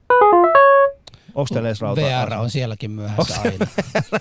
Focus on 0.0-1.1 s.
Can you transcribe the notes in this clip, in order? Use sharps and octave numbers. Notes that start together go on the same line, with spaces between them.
B4
G#4
F4
E5
C#5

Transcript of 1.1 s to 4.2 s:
Onko teillä edes rauta? VR on sielläkin myöhässä Onks aina.